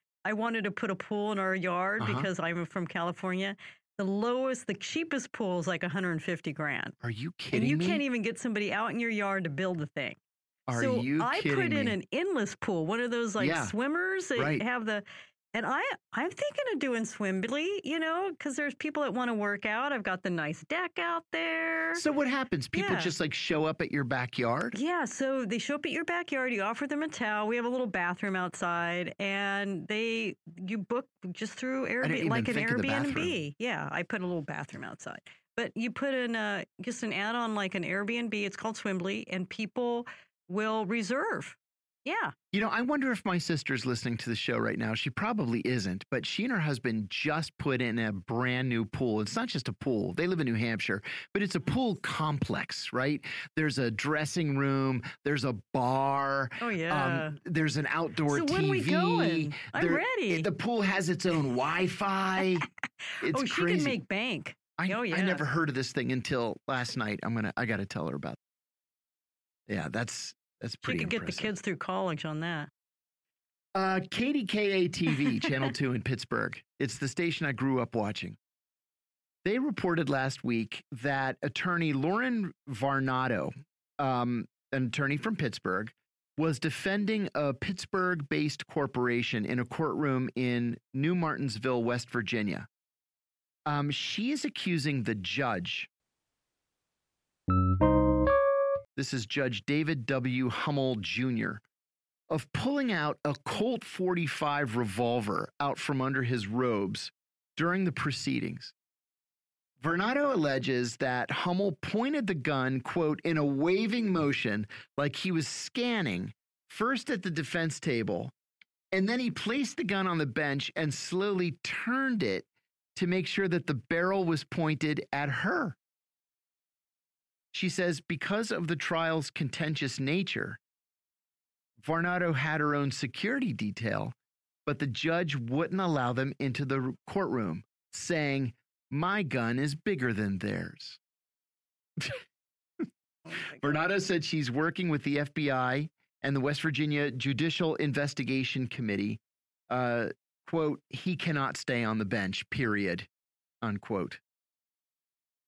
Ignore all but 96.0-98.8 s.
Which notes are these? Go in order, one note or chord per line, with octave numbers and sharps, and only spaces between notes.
F#2 E6
C2 D#4 C5 C6
C#5 D6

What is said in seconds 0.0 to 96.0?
I wanted to put a pool in our yard Uh-huh. because I'm from California. The lowest, the cheapest pool is like 150 grand. Are you kidding And you me? can't even get somebody out in your yard to build the thing. Are so you I put in me? an endless pool, one of those like Yeah. swimmers that Right. have the and I I'm thinking of doing Swimply, you know, because there's people that want to work out. I've got the nice deck out there. So what happens? People Yeah. just like show up at your backyard? Yeah, so they show up at your backyard. You offer them a towel. We have a little bathroom outside, and they you book just through Airbnb, like an think of the Airbnb. Yeah, I put a little bathroom outside, but you put in a just an add-on like an Airbnb. It's called Swimply, and people will reserve. Yeah, You know, I wonder if my sister's listening to the show right now. She probably isn't, but she and her husband just put in a brand new pool. It's not just a pool. They live in New Hampshire, but it's a pool complex, right? There's a dressing room, there's a bar. Oh, yeah. Um, there's an outdoor So TV. when we going? I'm ready. The pool has its own Wi-Fi. It's oh, she crazy. can make bank. I, oh yeah, I never heard of this thing until last night. I'm gonna. I got to tell her about. It. Yeah, that's that's She pretty could get the kids through college on that. Uh, KDKA TV, Channel 2 in Pittsburgh. It's the station I grew up watching. They reported last week that attorney Lauren Varnado um, an attorney from Pittsburgh, was defending a Pittsburgh based corporation in a courtroom in New Martinsville, West Virginia. Um, she is accusing the judge,